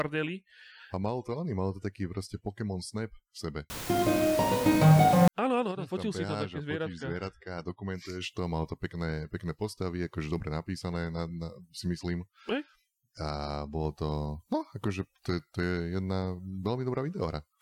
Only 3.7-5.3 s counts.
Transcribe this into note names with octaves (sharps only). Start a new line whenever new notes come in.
F4
D#4
A#5
B4
D#4
D#3
F#5
F3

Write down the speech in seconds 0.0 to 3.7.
prdeli. A malo to oni, malo to taký proste Pokémon Snap v sebe.